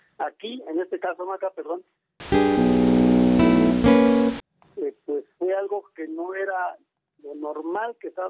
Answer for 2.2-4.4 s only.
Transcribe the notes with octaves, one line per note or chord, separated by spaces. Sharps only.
G2 G4 G#4
B1
A3 E4
A#3 C#4 B4